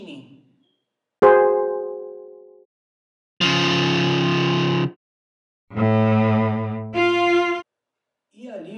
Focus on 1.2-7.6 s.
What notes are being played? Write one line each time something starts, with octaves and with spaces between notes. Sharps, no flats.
F#4 G#4 C5
C#3 F3
A2
F4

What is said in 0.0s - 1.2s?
mim.